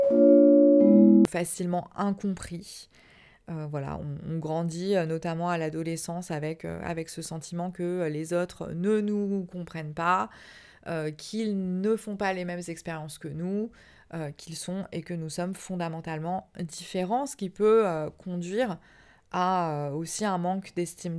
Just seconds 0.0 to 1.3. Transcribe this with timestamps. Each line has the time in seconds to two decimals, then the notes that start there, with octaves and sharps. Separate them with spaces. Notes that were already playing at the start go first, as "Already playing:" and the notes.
Already playing: C#5
0.10 A#3 D4 F4
0.80 G#3 B3 E4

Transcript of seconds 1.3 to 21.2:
facilement incompris. Voilà, on, grandit notamment à l'adolescence avec, avec ce sentiment que les autres ne nous comprennent pas, qu'ils ne font pas les mêmes expériences que nous, qu'ils sont et que nous sommes fondamentalement différents, ce qui peut conduire euh, aussi un manque d'estime